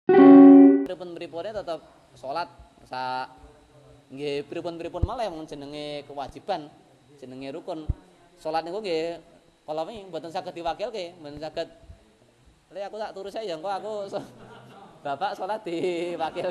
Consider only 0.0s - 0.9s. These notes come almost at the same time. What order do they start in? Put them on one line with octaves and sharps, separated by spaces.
F#4 G4 C#4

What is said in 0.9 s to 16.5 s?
pripun-pripune tetep salat sak nggih pripun-pripun malah yang jenenge kewajiban jenenge rukun salat niku nggih Kalau ini buatan sakit diwakil ke, buatan sakit. Le aku tak turu saya, kok aku so, bapak sholat diwakil